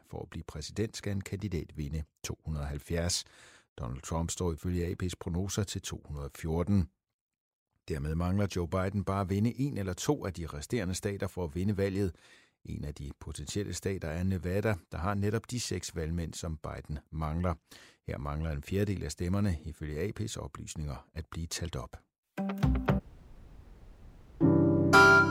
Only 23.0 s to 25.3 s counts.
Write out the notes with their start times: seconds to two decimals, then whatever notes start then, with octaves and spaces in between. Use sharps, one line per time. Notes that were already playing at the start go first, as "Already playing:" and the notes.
24.41 G2 C#3 E3
24.93 E4 G4 F6